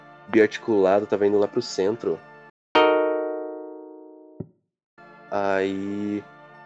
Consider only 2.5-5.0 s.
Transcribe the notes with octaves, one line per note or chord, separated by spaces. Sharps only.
D#4 F#4 A4 A#4 D#5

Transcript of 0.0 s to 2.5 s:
biarticulado, tava indo lá pro centro.